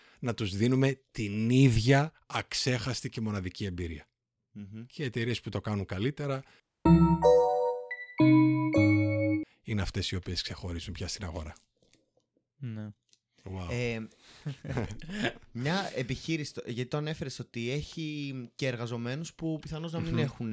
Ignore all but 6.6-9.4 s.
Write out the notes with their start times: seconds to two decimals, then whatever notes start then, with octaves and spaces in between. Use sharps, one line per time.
6.85 C#2 E3 F3 E4 A#5 E6
7.22 B4 D5 F#5 A#5
7.91 B6
8.18 C3 D#4 B5 C#7
8.73 G#2 D#4 C#5 C#7